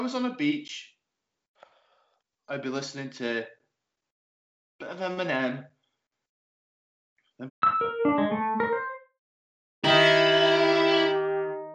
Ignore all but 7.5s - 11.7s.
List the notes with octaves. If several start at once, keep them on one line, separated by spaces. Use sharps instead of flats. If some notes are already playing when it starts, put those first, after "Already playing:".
E6
A#4
D4
G#3
A3
A#4
C5
D#3 E4 G4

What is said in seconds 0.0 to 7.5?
was on a beach, I'd be listening to a bit of Eminem, then